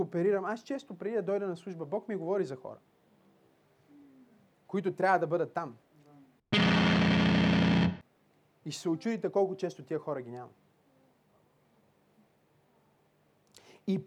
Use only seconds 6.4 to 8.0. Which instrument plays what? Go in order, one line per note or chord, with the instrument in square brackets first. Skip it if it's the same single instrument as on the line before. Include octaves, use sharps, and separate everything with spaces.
[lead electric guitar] F2 G#3